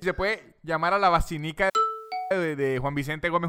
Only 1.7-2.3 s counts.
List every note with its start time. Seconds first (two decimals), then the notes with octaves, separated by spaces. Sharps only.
1.75 A4 E6
2.12 F#5